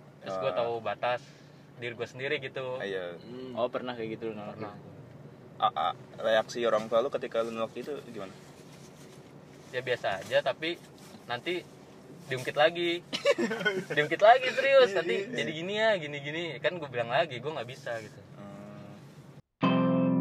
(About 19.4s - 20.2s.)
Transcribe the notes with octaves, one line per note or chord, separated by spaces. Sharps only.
F2 C3 G3 C4 C5